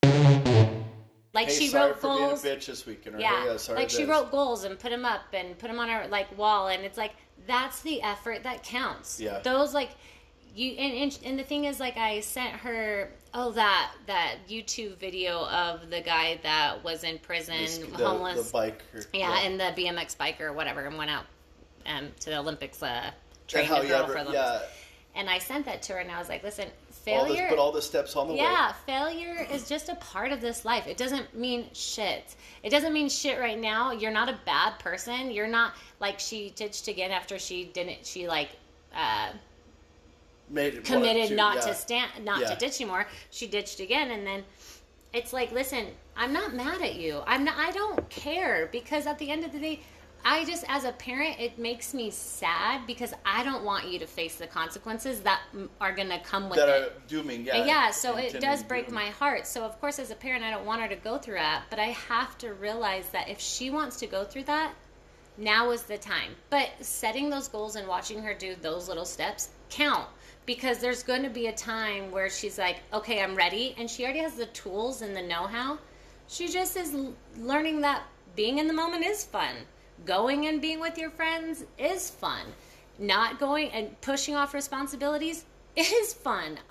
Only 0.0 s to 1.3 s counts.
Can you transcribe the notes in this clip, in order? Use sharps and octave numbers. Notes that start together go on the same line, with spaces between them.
C#3
D3
C#3
B2
A2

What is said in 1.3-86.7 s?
Like Hey, she wrote for goals, being a bitch this weekend. Or, yeah, hey, sorry like she this. wrote goals and put them up and put them on her like wall, and it's like that's the effort that counts. Yeah. those like you and, and and the thing is like I sent her oh that that YouTube video of the guy that was in prison This- homeless the biker. yeah, and the BMX biker or whatever, and went out um, to the Olympics, uh, how a you ever, for Olympics. yeah, And I sent that to her, and I was like, "Listen, all this, failure, put all the steps on the way. yeah, way. failure is just a part of this life. It doesn't mean shit. It doesn't mean shit right now. You're not a bad person. You're not like she ditched again after she didn't. She like." Uh, Made it committed wanted not yeah. to stand not Yeah. to ditch anymore she ditched again and then it's like listen i'm not mad at you i'm not i don't care because at the end of the day i just as a parent it makes me sad because i don't want you to face the consequences that are going to come with that it are dooming. Yeah, and yeah, so it does break doom. my heart. So of course, as a parent, I don't want her to go through that, but I have to realize that if she wants to go through that, now is the time. But setting those goals and watching her do those little steps count because there's going to be a time where she's like, okay, I'm ready, and she already has the tools and the know-how. She just is learning that being in the moment is fun. Going and being with your friends is fun. Not going and pushing off responsibilities is fun.